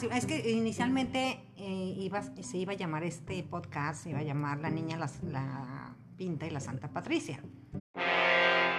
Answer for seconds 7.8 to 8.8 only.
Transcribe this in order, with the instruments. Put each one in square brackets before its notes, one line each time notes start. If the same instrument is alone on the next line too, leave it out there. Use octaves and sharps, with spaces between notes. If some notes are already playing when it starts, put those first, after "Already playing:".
[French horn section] F#2 C3 F3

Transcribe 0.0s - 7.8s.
Es que inicialmente eh, iba- se iba a llamar este podcast, se iba a llamar La Niña, la, la Pinta y la Santa Patricia.